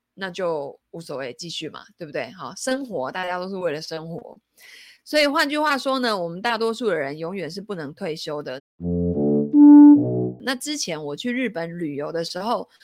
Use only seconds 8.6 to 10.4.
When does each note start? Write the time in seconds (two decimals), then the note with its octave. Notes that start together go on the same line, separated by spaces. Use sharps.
8.81 F2
9.14 D2
9.54 D4
9.96 B1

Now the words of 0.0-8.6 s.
那就无所谓，继续嘛，对不对？好，生活大家都是为了生活。所以换句话说呢，我们大多数的人永远是不能退休的。